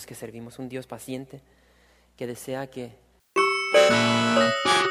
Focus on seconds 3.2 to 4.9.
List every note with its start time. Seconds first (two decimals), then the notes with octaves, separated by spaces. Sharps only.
3.36 G4 C#6 E6 C#7 E7
3.74 F#3 C4 A4 D5 C#7 F#7
3.90 A#2 E5 B5 F#6
4.36 C#5 D#6 A#6
4.66 F3 F#4 G4 G#5 D6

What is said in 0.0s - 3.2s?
que servimos, un Dios paciente que desea que,